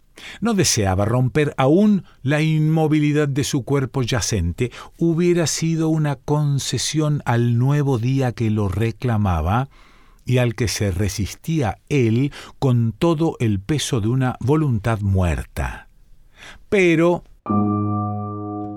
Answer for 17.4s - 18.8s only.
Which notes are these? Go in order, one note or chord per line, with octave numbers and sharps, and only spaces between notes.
G#2 D6